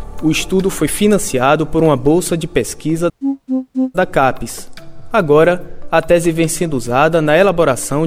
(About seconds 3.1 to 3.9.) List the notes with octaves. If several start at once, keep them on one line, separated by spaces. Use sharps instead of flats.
C#4
C4
C4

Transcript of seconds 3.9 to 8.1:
da CAPES. Agora, a tese vem sendo usada na elaboração